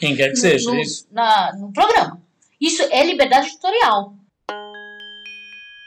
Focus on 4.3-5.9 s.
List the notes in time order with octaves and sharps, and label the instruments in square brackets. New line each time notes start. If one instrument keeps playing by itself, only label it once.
[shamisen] G#3 [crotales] G7
[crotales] G#6
G7
D#7
D#7